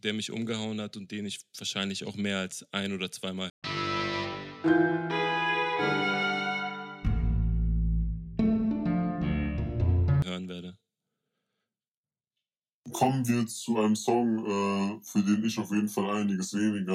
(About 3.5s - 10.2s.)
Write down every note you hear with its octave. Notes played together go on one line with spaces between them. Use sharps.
G1 G3 B4 E5
E3 F4 G6
G#4 B4
D3 G3 F#5 F6
A1 A#3
A3
D4
F3
D2
A#2
F2
C#3